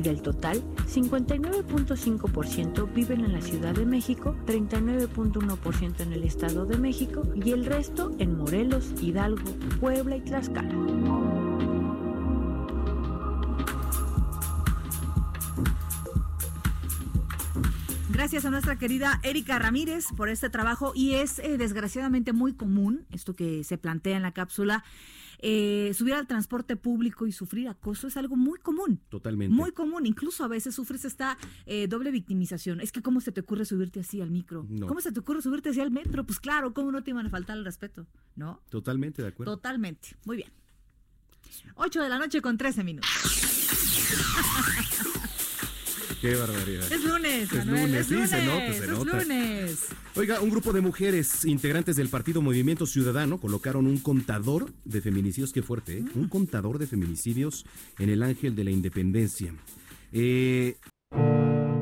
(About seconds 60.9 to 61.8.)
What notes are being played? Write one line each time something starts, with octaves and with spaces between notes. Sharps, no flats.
A#2 D3